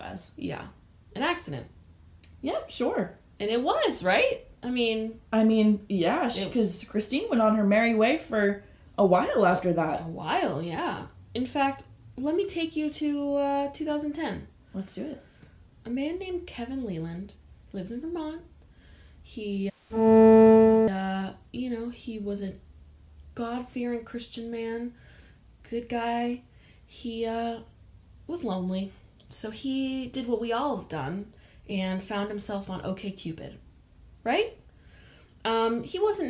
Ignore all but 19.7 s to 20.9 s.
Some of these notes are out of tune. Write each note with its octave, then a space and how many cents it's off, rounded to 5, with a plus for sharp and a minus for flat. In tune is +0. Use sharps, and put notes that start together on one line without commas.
A3 +15